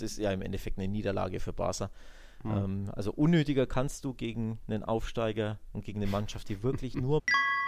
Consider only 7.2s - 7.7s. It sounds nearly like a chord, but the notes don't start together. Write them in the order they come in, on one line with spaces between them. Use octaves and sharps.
B6 G#6 C#6